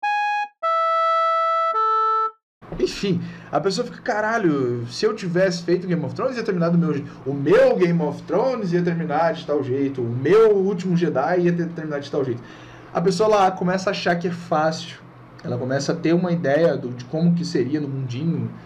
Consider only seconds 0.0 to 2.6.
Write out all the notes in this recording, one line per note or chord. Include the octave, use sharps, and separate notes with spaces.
G#5
E5
A4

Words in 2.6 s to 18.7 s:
enfim, a pessoa fica, caralho, se eu tivesse feito Game of Thrones, ia terminar do meu jeito. O meu Game of Thrones ia terminar de tal jeito. O meu último Jedi ia ter terminado de tal jeito. A pessoa lá começa a achar que é fácil. Ela começa a ter uma ideia do, de como que seria no mundinho